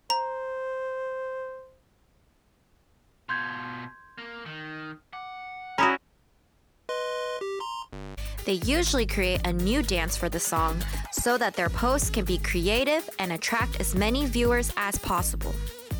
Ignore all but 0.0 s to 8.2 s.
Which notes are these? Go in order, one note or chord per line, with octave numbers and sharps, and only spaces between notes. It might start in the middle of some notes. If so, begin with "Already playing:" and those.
C5 A#5
B2 F4 C6 G6 G#6
A#3
D#3
F#5 D6
G3 C#4 E4 F#4 D5 A#5 B5 D#6
B4 D#5 C6
G4
A#5 C6
G1